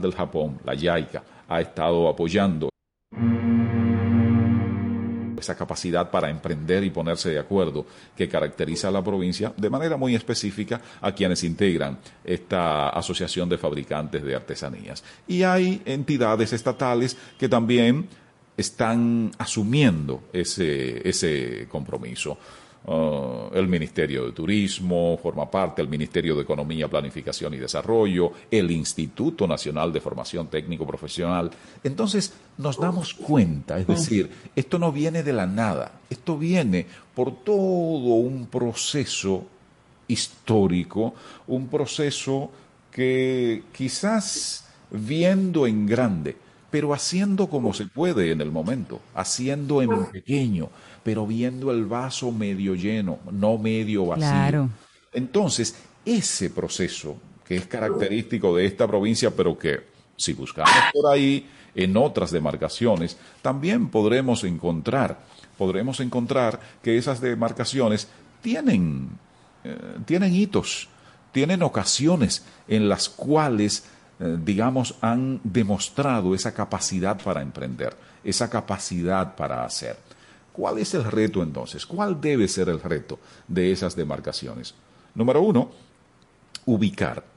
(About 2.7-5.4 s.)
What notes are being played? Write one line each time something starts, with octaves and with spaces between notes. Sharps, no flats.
G2 A#2